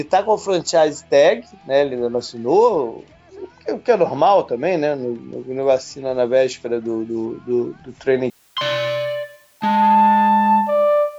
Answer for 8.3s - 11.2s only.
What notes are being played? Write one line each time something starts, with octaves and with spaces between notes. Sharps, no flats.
D5 C6
G#3 A5
D5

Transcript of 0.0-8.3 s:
tá com o franchise tag, né? Ele não assinou, o que é normal também, né? No, no vacina na véspera do, do, do, do training